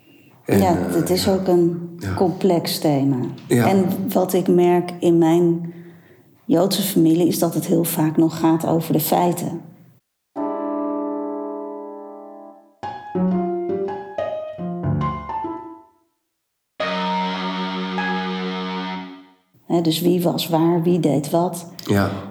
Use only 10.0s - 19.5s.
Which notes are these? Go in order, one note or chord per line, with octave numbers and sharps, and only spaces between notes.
G#3 D4 E4 G4
G#5
F#3
F4
G3
G#5
D#5
F3
D2
C6
A5
E4
F#2 D#5
G#5